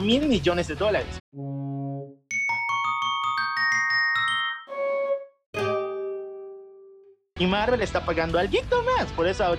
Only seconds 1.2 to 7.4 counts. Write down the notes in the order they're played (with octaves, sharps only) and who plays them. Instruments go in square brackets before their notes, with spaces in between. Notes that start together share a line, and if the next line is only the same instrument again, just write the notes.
[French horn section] C#3
[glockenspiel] C#7
A#5
C#6
D#6
C#6
D#6
G6
A#6
C7
A#6
E6
G7
[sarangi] C#5
[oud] G4 G#4 D#5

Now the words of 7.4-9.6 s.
Y Marvel está pagando algo más, por eso